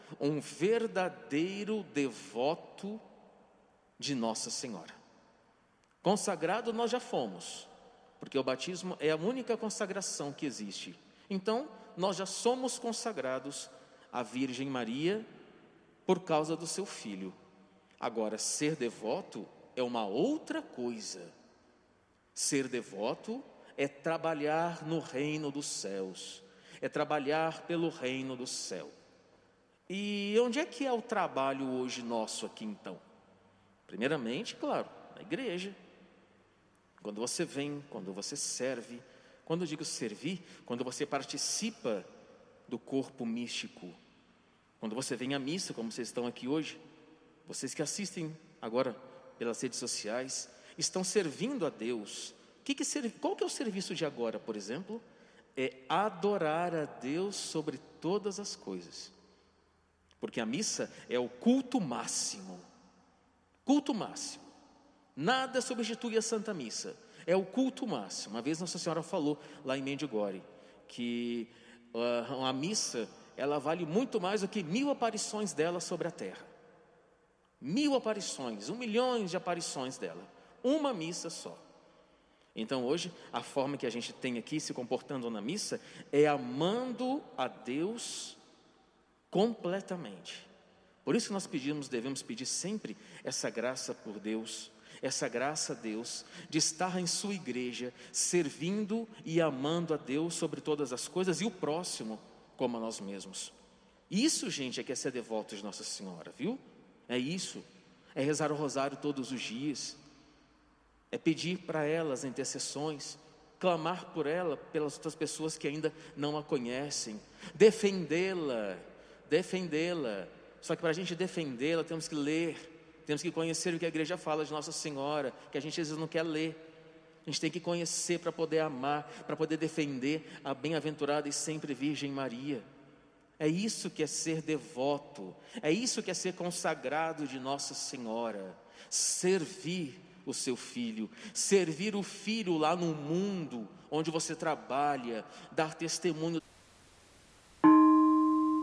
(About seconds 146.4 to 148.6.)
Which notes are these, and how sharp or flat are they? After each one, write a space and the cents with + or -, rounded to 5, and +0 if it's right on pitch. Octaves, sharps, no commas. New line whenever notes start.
D#4 +0 C6 +0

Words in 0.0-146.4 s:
um verdadeiro devoto de Nossa Senhora. Consagrado nós já fomos, porque o batismo é a única consagração que existe. Então, nós já somos consagrados à Virgem Maria por causa do seu filho. Agora, ser devoto é uma outra coisa. Ser devoto é trabalhar no reino dos céus, é trabalhar pelo reino do céu. E onde é que é o trabalho hoje nosso aqui então? Primeiramente, claro, na igreja. Quando você vem, quando você serve, quando eu digo servir, quando você participa do corpo místico, quando você vem à missa, como vocês estão aqui hoje, vocês que assistem agora pelas redes sociais, estão servindo a Deus. Que que serve, qual que é o serviço de agora, por exemplo? É adorar a Deus sobre todas as coisas. Porque a missa é o culto máximo. Culto máximo. Nada substitui a Santa Missa. É o culto máximo. Uma vez Nossa Senhora falou lá em Mendigore que uh, a missa ela vale muito mais do que mil aparições dela sobre a terra. Mil aparições, um milhão de aparições dela. Uma missa só. Então hoje, a forma que a gente tem aqui se comportando na missa é amando a Deus completamente. Por isso nós pedimos, devemos pedir sempre essa graça por Deus, essa graça a Deus de estar em sua igreja, servindo e amando a Deus sobre todas as coisas e o próximo como a nós mesmos. Isso, gente, é que é ser devoto de Nossa Senhora, viu? É isso. É rezar o rosário todos os dias é pedir para ela as intercessões, clamar por ela, pelas outras pessoas que ainda não a conhecem, defendê-la, defendê-la. Só que para a gente defendê-la, temos que ler, temos que conhecer o que a igreja fala de Nossa Senhora, que a gente às vezes não quer ler. A gente tem que conhecer para poder amar, para poder defender a bem-aventurada e sempre Virgem Maria. É isso que é ser devoto, é isso que é ser consagrado de Nossa Senhora, servir o seu filho, servir o filho lá no mundo onde você trabalha, dar testemunho